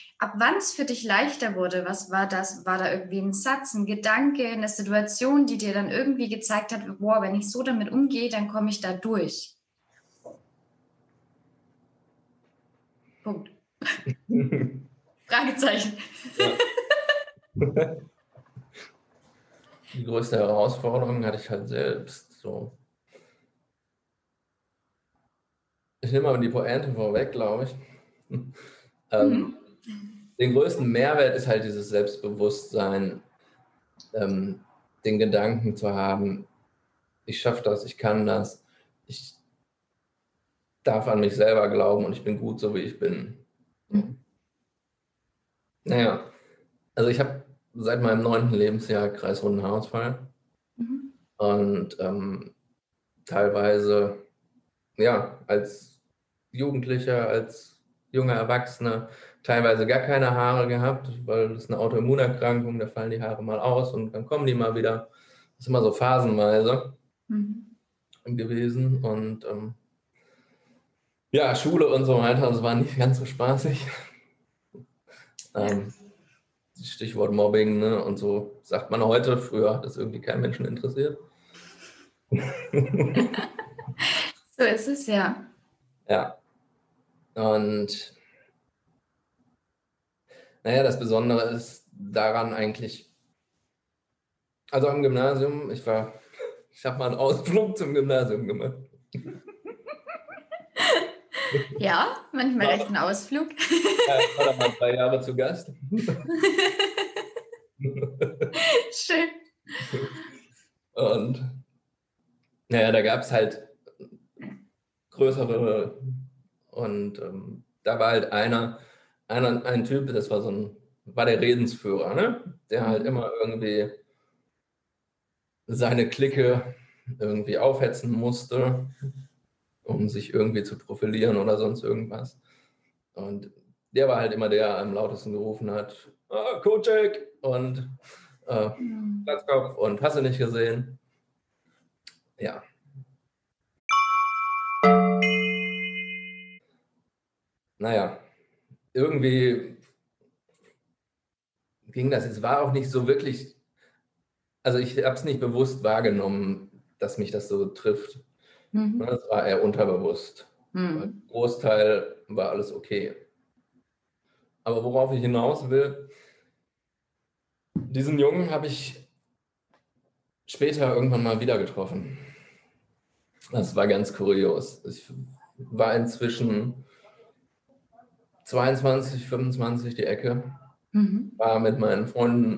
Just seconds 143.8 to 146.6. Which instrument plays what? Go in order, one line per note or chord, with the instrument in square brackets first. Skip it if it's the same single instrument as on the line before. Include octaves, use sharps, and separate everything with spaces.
[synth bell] C#6 E6 D7
[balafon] F#3 F5 [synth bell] A4
[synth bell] C7 D#7 F#7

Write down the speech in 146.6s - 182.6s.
Naja, irgendwie ging das. Es war auch nicht so wirklich, also ich habe es nicht bewusst wahrgenommen, dass mich das so trifft. Mhm. Es war eher unterbewusst. Mhm. Großteil war alles okay. Aber worauf ich hinaus will, diesen Jungen habe ich später irgendwann mal wieder getroffen. Das war ganz kurios. Ich war inzwischen 22, 25 die Ecke, mhm. war mit meinen Freunden